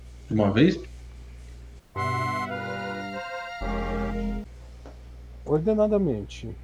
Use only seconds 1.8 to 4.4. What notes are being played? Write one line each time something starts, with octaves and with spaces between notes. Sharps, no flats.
G2 B2 E5 F#5 C6
A#2 B4 F5 A#5 F6
C5
F1 D#3 G#3 C#4 G4 A#4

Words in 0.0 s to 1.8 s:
de uma vez.